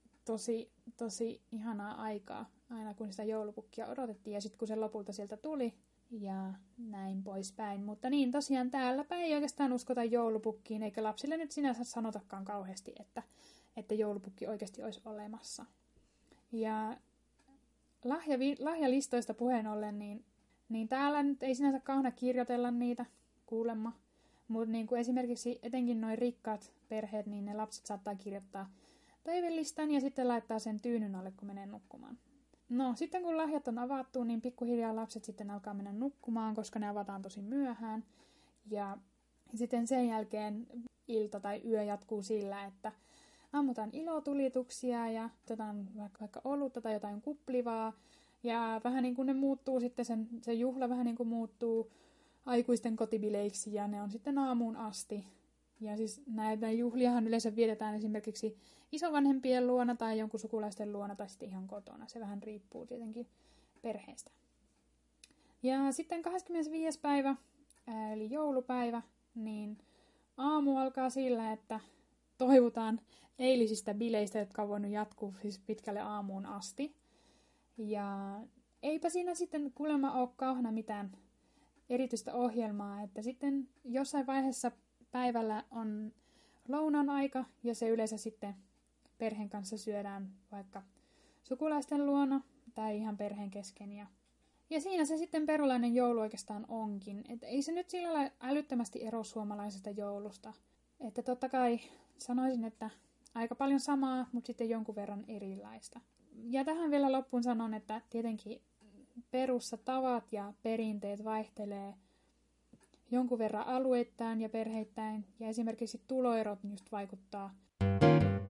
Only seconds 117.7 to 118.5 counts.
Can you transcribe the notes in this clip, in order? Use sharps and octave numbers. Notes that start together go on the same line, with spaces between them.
G2
D#3 A#3 C#4 F4
G2